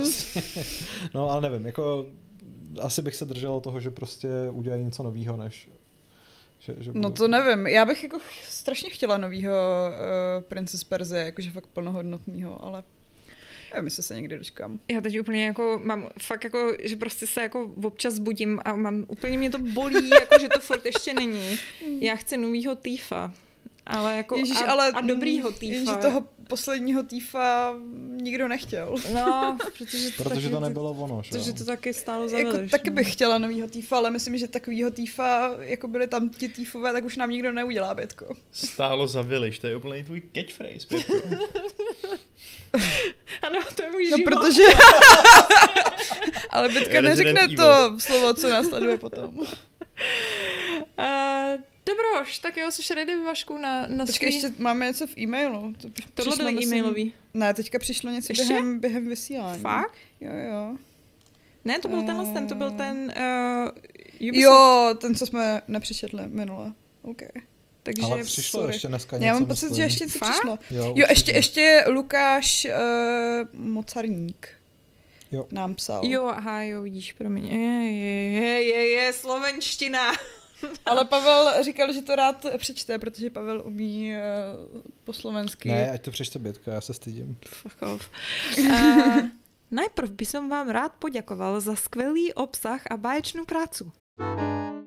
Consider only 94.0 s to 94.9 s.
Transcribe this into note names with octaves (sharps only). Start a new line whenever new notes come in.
G2 E3 B3 F#4 A4
G#3 D4 G#5 A#5